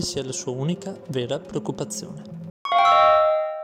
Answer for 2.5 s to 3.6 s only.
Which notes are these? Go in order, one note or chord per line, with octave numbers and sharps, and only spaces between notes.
C#6
F5
G5
E6
D#5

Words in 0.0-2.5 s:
sia la sua unica vera preoccupazione,